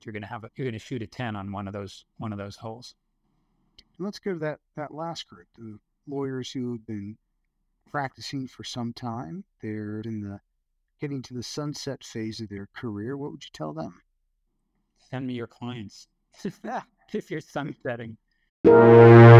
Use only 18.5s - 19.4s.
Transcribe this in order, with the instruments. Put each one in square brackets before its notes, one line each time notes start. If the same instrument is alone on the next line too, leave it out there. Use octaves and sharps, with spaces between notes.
[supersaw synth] A#2 [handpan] E4 G#4 A#4